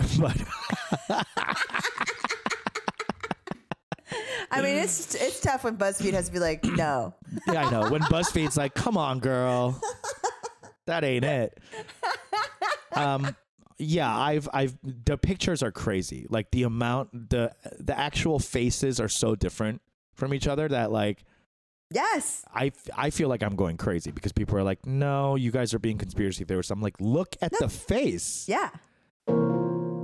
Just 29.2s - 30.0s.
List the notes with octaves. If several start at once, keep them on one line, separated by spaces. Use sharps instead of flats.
C3 E3 A#3 A#4 C5 C#5
F4 C5